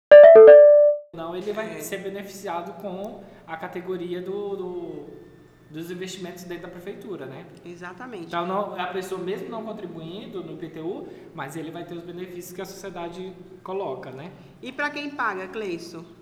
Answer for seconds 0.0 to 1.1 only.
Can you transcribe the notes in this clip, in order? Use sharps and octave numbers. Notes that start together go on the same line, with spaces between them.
D5
E5
A4
D5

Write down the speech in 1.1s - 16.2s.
não, ele vai É. ser beneficiado com a categoria do, do- dos investimentos dentro da prefeitura, né? Exatamente. Então não, a pessoa mesmo não contribuindo no IPTU, mas ele vai ter os benefícios que a sociedade coloca, né? E para quem paga, Cleison?